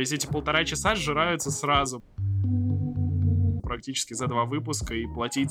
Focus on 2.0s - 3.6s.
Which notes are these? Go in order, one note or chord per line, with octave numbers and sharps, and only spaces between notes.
G2
B3
D3
F#2
A#3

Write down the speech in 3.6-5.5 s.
практически за два выпуска, и платить